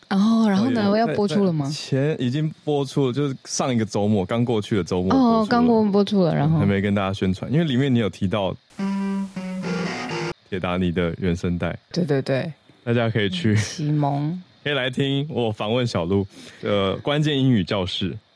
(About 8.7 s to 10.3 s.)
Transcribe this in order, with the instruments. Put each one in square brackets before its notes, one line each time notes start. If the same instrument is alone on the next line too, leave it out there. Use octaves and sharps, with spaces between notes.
[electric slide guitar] G3
F#3
F3 G3 A#4 B4
B3 F#4 D#5 F5
D#3 E3 F4 A#4 A5 A#5